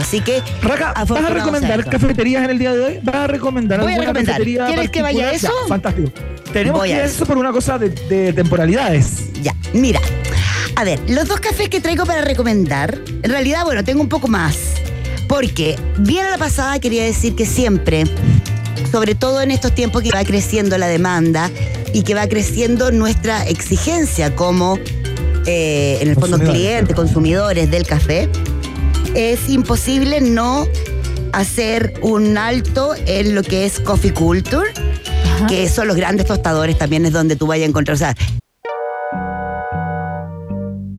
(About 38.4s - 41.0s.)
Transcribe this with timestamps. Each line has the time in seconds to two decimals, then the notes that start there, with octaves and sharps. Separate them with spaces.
38.65 G#4 A#4 B4 D5 F#5
39.12 D#1 F#3 C#4
39.72 F#2 E3
40.49 G1 G2 G3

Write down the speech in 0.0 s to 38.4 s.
Así que. Raca, ¿vas a recomendar cafeterías en el día de hoy? ¿Vas a recomendar Voy a alguna recomendar. cafetería ¿Quieres que vaya a eso? Ya, fantástico. Tenemos Voy que ir a a eso. eso por una cosa de, de temporalidades. Ya, mira. A ver, los dos cafés que traigo para recomendar, en realidad, bueno, tengo un poco más. Porque bien a la pasada quería decir que siempre, sobre todo en estos tiempos que va creciendo la demanda y que va creciendo nuestra exigencia como, eh, en el fondo, clientes, consumidores del café, es imposible no hacer un alto en lo que es coffee culture, que son los grandes tostadores, también es donde tú vayas a encontrar, o sea,